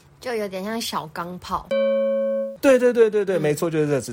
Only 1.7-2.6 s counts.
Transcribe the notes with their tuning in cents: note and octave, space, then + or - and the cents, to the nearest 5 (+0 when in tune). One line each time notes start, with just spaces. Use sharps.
A3 +0 C#5 -20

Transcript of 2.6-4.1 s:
对对对对对，没错，就是这词。